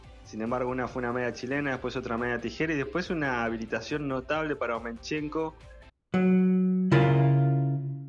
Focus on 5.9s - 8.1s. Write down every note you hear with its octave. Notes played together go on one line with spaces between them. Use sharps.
F#3
C#3 E4 F4 A#4